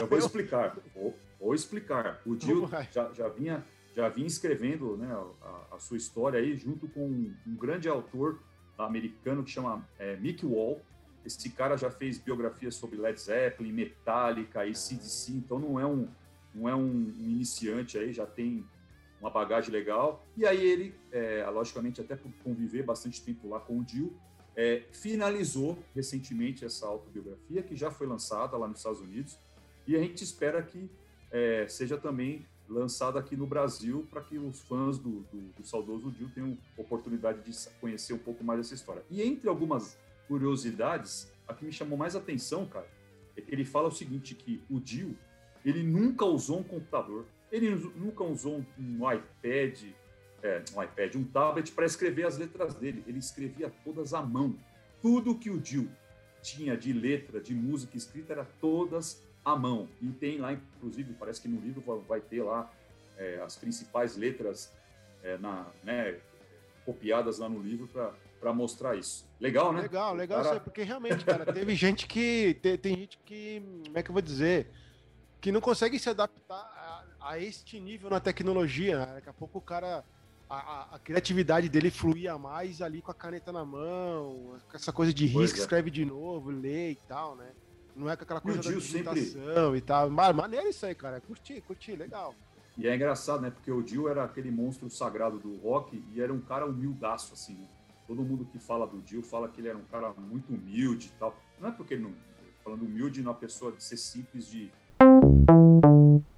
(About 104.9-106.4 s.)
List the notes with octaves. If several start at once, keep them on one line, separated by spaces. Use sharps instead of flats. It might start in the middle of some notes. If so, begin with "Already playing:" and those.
C4
C#2
E3
D3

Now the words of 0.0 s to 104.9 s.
Eu vou eu... explicar. Vou, vou, explicar. O Dio já, já, vinha, já vinha escrevendo né, a, a, sua história aí, junto com um, um grande autor americano que chama é, Mick Wall esse cara já fez biografias sobre Led Zeppelin, Metallica, e CDC, então não é um não é um, iniciante aí, já tem uma bagagem legal. E aí ele, é, logicamente, até por conviver bastante tempo lá com o Dio, é, finalizou recentemente essa autobiografia, que já foi lançada lá nos Estados Unidos, e a gente espera que é, seja também lançada aqui no Brasil, para que os fãs do, do, do saudoso Dio tenham oportunidade de conhecer um pouco mais dessa história. E entre algumas curiosidades, a que me chamou mais atenção, cara, é que ele fala o seguinte, que o Dio, ele nunca usou um computador, ele nunca usou um, iPad, é, um iPad, um tablet para escrever as letras dele. Ele escrevia todas à mão. Tudo que o Dio tinha de letra, de música escrita, era todas à mão. E tem lá, inclusive, parece que no livro vai ter lá é, as principais letras é, na, né, copiadas lá no livro para mostrar isso. Legal, né? Legal, legal cara... isso aí, porque realmente, cara, teve gente que. Tem, tem, gente que. Como é que eu vou dizer? Que não consegue se adaptar a, a este nível na tecnologia. Né? Daqui a pouco o cara. A, a, criatividade dele fluía mais ali com a caneta na mão, com essa coisa de risco, é. escreve de novo, lê e tal, né? Não é com aquela coisa da digitação sempre... e tal. Mas, maneiro isso aí, cara. Curti, curti, legal. E é engraçado, né? Porque o Dio era aquele monstro sagrado do rock e era um cara humildaço, assim, né? todo mundo que fala do Dio fala que ele era um cara muito humilde e tal. Não é porque ele não. Falando humilde na pessoa de ser simples de